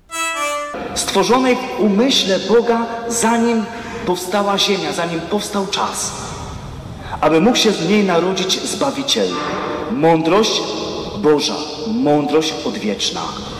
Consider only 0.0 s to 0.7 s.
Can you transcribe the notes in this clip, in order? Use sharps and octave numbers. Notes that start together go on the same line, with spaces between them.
E4 E5
D4 D5